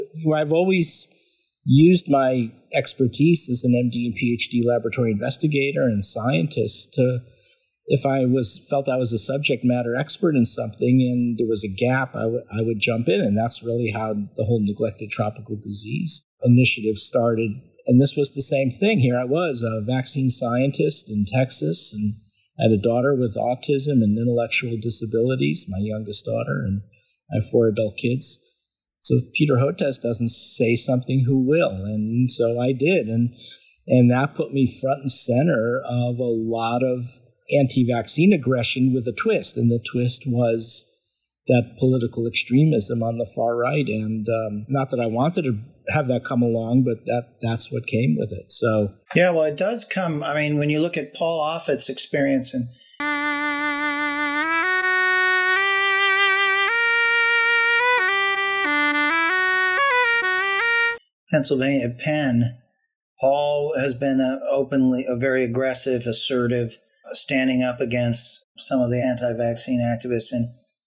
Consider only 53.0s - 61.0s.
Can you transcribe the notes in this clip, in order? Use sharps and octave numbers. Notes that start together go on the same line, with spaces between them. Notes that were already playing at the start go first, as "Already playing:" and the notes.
Already playing: D4
E4
F#4
F#4
G4
A#4
B4
F#4
G4
G4
D4
D4
E4
F#4
C#5
B4
A#4
F#4
G4
A#4